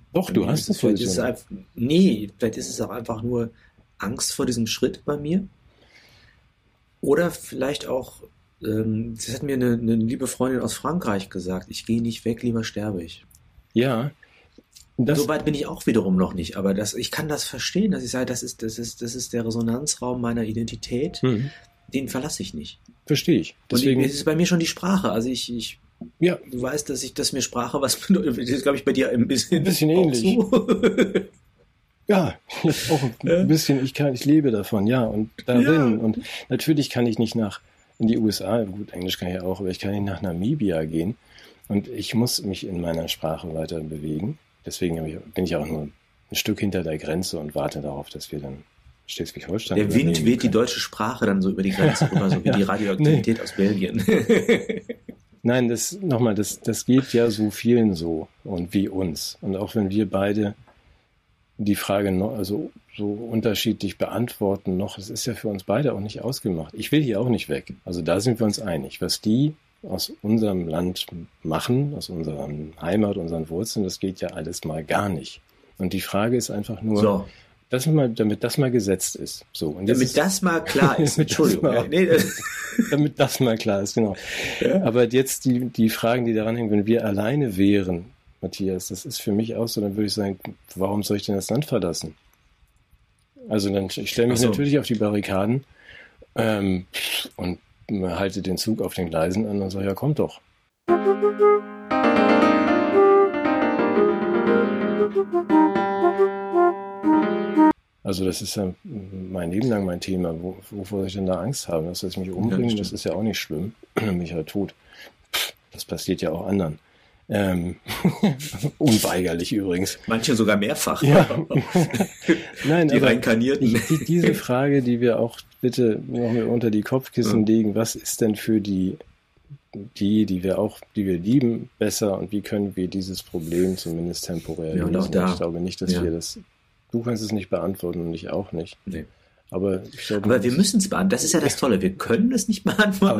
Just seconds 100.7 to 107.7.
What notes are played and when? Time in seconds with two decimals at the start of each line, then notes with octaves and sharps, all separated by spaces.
100.88 G#3 C4 F4
101.05 G4
101.22 G#4
101.39 G#4
101.91 C4 D#4
102.03 A#3 D4
102.16 G#3 C4
102.29 A#3 D4
102.41 C4 D#4
102.67 D4 F4
102.93 G4
103.34 D4
103.45 C4 D#4
103.55 C4
103.61 A#3 D4
103.79 G3 A#3
103.95 F3 G#3 G#4
104.08 G3
104.21 F3 G#3
104.34 G3 A#3
104.47 G#3 C4 A#4
104.81 F3 G#3
104.98 G#4
105.15 G4
105.32 F4
105.50 G3 D#4
105.75 G3
106.01 F4
106.18 G4
106.52 F4
107.03 G#3 D#4
107.13 G3
107.22 F3 G#3
107.56 D#4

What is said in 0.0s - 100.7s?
Doch, du hast Position. Einfach, nee, vielleicht ist es auch einfach nur Angst vor diesem Schritt bei mir. Oder vielleicht auch, ähm, das hat mir eine, eine liebe Freundin aus Frankreich gesagt, ich gehe nicht weg, lieber sterbe ich. Ja. Das, so weit bin ich auch wiederum noch nicht, aber das, ich kann das verstehen, dass ich sage, das ist, das ist, das ist der Resonanzraum meiner Identität, mhm. den verlasse ich nicht. Verstehe ich. Deswegen Und es ist bei mir schon die Sprache. Also ich, ich ja. du weißt, dass ich, dass mir Sprache was bedeutet. Das ist, glaube ich, bei dir ein bisschen, ein bisschen ähnlich. Ja, auch ein bisschen, ich kann, ich lebe davon, ja, und darin. Ja. Und natürlich kann ich nicht nach, in die USA, gut, Englisch kann ich auch, aber ich kann nicht nach Namibia gehen. Und ich muss mich in meiner Sprache weiter bewegen. Deswegen ich, bin ich auch nur ein Stück hinter der Grenze und warte darauf, dass wir dann Schleswig-Holstein. Der Wind weht die deutsche Sprache dann so über die Grenze rüber, so wie ja, die Radioaktivität nee. aus Belgien. Nein, das nochmal, das, das geht ja so vielen so und wie uns. Und auch wenn wir beide die Frage noch, also so unterschiedlich beantworten noch. Es ist ja für uns beide auch nicht ausgemacht. Ich will hier auch nicht weg. Also da sind wir uns einig. Was die aus unserem Land machen, aus unserer Heimat, unseren Wurzeln, das geht ja alles mal gar nicht. Und die Frage ist einfach nur, so. das mal, damit das mal gesetzt ist. So, und damit das mal klar ist. Entschuldigung. Das mal, nee, das damit das mal klar ist, genau. Ja. Aber jetzt die, die Fragen, die daran hängen, wenn wir alleine wären, Matthias. Das ist für mich auch so, dann würde ich sagen, warum soll ich denn das Land verlassen? Also dann, ich stelle mich so. natürlich auf die Barrikaden Ähm, und halte den Zug auf den Gleisen an und sage, ja, kommt doch.